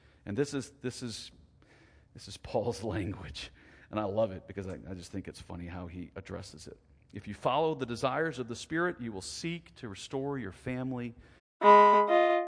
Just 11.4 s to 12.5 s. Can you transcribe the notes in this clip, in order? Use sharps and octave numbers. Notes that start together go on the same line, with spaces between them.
G#3 B5
F4 D#5